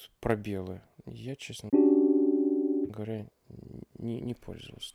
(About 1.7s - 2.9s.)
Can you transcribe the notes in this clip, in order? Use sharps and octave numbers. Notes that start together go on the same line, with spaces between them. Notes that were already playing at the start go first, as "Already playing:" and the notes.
C#4 D4 F#4 G4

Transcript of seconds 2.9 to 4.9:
говоря, не, не пользовался